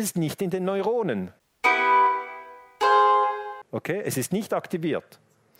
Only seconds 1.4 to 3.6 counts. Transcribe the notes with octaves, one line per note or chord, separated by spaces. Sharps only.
B3 E4 G4
G#4 C5 F5